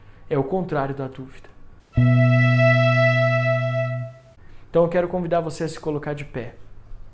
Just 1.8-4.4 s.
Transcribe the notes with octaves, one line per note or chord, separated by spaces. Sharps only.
B2 E5